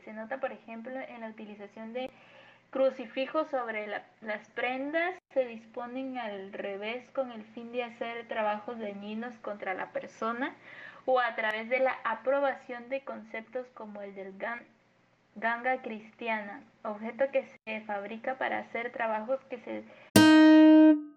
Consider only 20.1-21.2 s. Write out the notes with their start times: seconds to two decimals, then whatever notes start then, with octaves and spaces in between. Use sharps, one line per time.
20.16 D#4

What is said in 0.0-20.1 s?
Se nota, por ejemplo, en la utilización de crucifijos sobre la- las prendas. Se disponen al revés con el fin de hacer trabajos dañinos contra la persona o a través de la aprobación de conceptos como el del gan- ganga cristiana, objeto que se fabrica para hacer trabajos que se